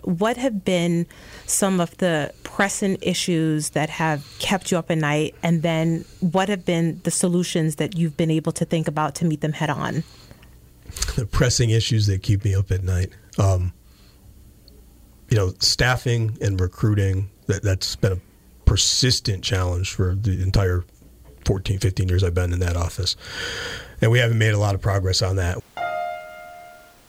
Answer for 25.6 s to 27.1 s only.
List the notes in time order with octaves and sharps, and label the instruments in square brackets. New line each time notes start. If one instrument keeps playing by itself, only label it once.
[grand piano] D#5 F5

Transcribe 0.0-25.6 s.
what have been some of the pressing issues that have kept you up at night, and then what have been the solutions that you've been able to think about to meet them head on? The pressing issues that keep me up at night. Um, you know, staffing and recruiting, that, that's been a persistent challenge for the entire 14, 15 years I've been in that office. And we haven't made a lot of progress on that.